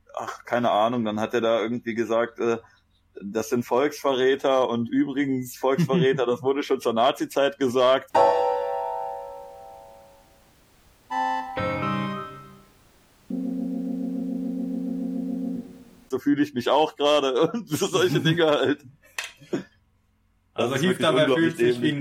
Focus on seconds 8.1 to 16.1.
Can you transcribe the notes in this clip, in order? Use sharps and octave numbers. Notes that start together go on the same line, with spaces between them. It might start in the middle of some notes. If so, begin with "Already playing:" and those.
B4 C#5 E5 G5 A5 A#5
C4 A5 B5
F#2 A2 C#3 D#4 C5 E6
G3 C6 D#6 E6
F#3 A#3 C4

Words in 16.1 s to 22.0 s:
So fühle ich mich auch gerade und so solche Dinge halt. Also hieß dabei, fühlt sich wie ein.